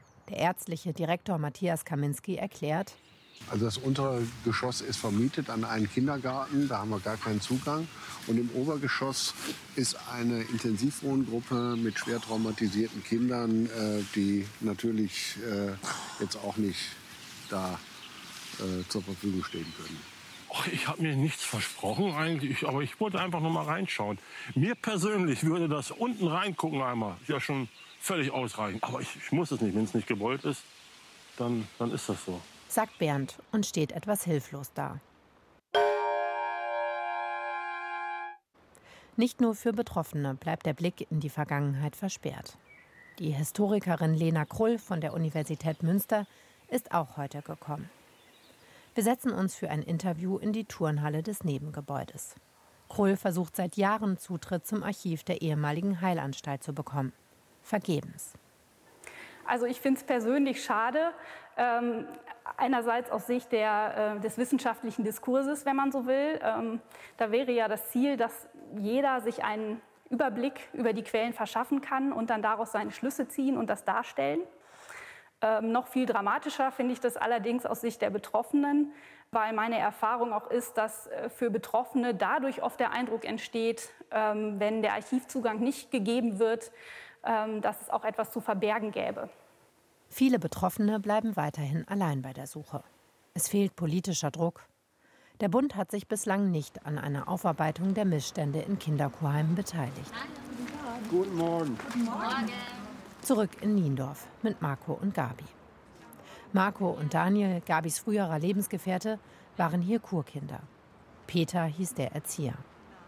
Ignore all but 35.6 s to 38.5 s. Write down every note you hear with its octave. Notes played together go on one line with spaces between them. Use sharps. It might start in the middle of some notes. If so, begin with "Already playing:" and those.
F4 G#4 D5 F5 G5 G#5 A#5